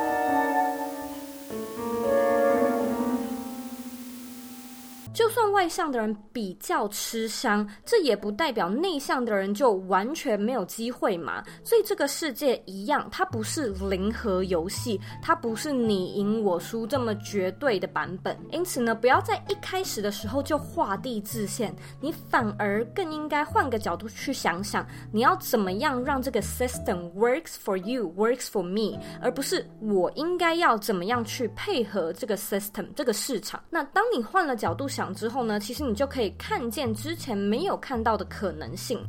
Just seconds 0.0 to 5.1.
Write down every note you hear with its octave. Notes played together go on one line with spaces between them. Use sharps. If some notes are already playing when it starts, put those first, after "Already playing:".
Already playing: D#4 A#4 D5 F#5 A5
D4
C#4
A3
A#3
A#3
A3 D4 F4 A#4 C#5
A#3
B3
C4
A3
A#3
B3
C4